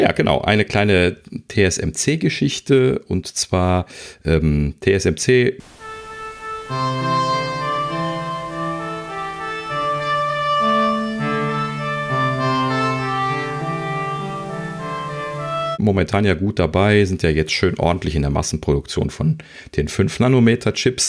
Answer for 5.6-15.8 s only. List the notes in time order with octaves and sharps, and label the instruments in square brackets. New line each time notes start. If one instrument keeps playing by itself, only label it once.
[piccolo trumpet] A4
A4
A4
[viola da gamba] C3 [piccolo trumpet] C5
[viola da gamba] E3 [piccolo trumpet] C5
[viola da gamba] D3
[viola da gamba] D3 [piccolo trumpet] D5
[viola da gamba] E3 [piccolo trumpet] C5
[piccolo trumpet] C5
[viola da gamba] E3 [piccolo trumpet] D5
[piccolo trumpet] A4
G4
A4
[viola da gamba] D3 [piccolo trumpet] D5
[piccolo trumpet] D5
D5
[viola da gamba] A3
[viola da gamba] D3 [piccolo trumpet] A4
[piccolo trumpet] A4
D5
[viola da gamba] C3 [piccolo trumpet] D5
[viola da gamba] C3 [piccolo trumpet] C5
[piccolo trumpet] A4
G4
[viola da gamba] D3
[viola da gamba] E3 [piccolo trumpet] G4
[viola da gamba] D3
G3
[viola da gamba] E3 [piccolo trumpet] A4
[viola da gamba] D3 [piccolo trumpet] C5
[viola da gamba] D3 [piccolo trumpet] D5
[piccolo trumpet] E5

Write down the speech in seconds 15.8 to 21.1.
momentan ja gut dabei, sind ja jetzt schön ordentlich in der Massenproduktion von den 5 Nanometer Chips.